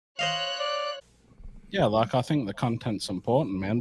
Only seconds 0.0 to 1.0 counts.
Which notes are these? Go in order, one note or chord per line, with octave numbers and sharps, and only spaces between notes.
C5 C#5 D#5 F5 F#6
D5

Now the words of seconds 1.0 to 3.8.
Yeah, like I think the content's important, man.